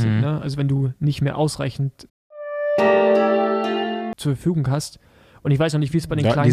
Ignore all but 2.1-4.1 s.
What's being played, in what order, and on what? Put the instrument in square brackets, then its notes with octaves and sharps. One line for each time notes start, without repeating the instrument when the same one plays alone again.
[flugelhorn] D5
[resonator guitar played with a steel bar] F3 A#3 A#4 [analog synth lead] A3 [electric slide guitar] G4
[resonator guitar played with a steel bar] E4
F4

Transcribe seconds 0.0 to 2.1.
sind. Ne? Also wenn du nicht mehr ausreichend